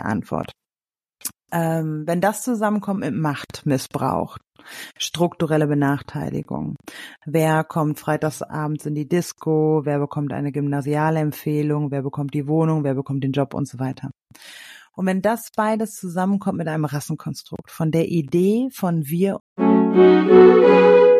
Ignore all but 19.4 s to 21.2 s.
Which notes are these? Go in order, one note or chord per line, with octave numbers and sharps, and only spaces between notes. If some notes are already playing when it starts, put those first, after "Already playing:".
F#3 A3 C#4
F#3 C#4 D#4 F#4
F#3 B3 F#4 A4
F#3 C#4 G#4 B4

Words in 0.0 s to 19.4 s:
Antwort. Ähm, wenn das zusammenkommt mit Machtmissbrauch, strukturelle Benachteiligung, wer kommt freitagsabends in die Disco, wer bekommt eine Gymnasialempfehlung, wer bekommt die Wohnung, wer bekommt den Job und so weiter. Und wenn das beides zusammenkommt mit einem Rassenkonstrukt, von der Idee von wir